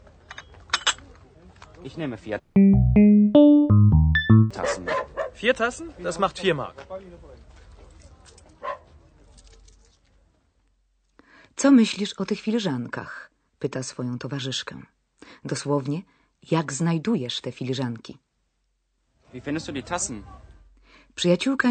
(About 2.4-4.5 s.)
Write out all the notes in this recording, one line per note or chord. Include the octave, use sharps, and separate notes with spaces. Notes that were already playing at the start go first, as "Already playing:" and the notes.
G3
B1
G#3
D4
G#2
D#2
A6
A2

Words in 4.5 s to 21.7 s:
Tassen. Vier Tassen? Das macht 4 Mark. Co myślisz o tych filiżankach? pyta swoją towarzyszkę. Dosłownie, jak znajdujesz te filiżanki? Wie findest du die Tassen? Przyjaciółka